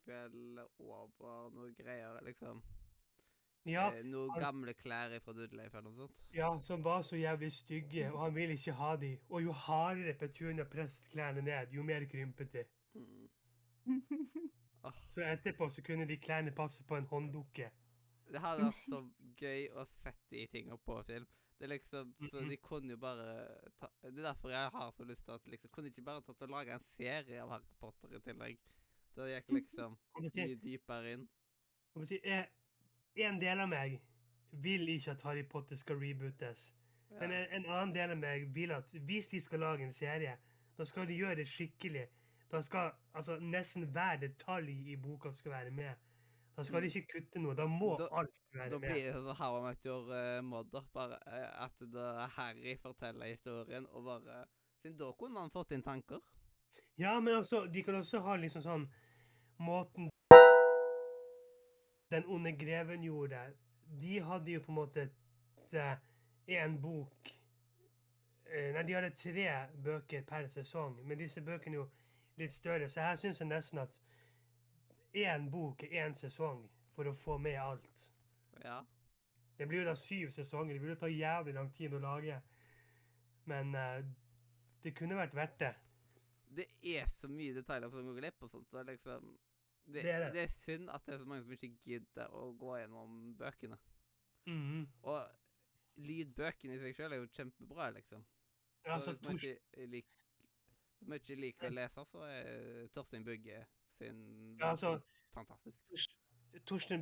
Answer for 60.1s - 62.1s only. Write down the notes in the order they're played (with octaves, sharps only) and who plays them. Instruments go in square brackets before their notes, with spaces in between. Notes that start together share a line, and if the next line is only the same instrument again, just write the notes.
[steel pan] B4 E5 G5 A#5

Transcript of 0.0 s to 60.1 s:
vel over noe greier, liksom. Ja, eh, noen han- gamle klær fra Dudleif eller noe sånt. ja, som var så jævlig stygge, og han ville ikke ha de. Og jo hardere Petunia presset klærne ned, jo mer krympet de. Mm. Så etterpå så kunne de klærne passe på en hånddukke. Det hadde vært så gøy å sette de tinga på film. Det er liksom, Så de kunne jo bare ta, Det er derfor jeg har så lyst til at liksom Kunne ikke bare tatt og laga en serie av Harry Potter i tillegg? Det gikk liksom det sier- mye dypere inn. Må si, jeg, En del av meg vil ikke at Harry Potter skal rebootes. Men en, en annen del av meg vil at hvis de skal lage en serie, da skal de gjøre det skikkelig. Da skal altså, nesten hver detalj i boka skal være med. Da skal de ikke kutte noe. Da må Da- alt være Da med. blir det sånn How I Met Your Mother. Bare eh, at da Harry forteller historien, og bare Siden da kunne han fått inn tanker. Ja, men altså, de kan også ha liksom sånn Måten